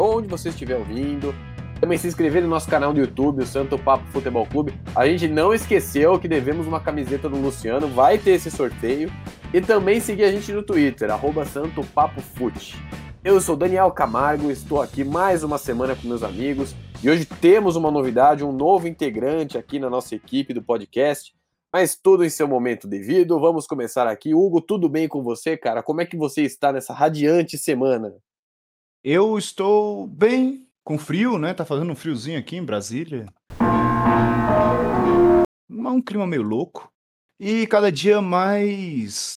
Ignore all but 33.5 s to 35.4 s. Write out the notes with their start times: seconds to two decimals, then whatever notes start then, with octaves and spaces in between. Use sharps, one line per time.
33.60 B1 A#2
34.04 B1 A#2
34.48 A#1 A#2 D#5
34.71 B4
34.82 G#4
34.92 C#2 B2 F#4
35.04 F4
35.14 F4
35.25 D#4